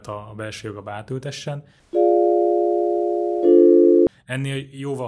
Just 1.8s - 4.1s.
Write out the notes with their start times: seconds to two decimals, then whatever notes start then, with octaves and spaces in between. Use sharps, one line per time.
1.93 F4 G#4 D5 F5
3.43 D4 F4 A4 C5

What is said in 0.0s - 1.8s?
a belső joga átültessen.